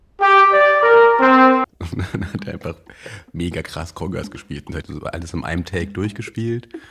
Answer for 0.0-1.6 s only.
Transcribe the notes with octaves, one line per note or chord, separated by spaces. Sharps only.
G4
D5
A#4
C4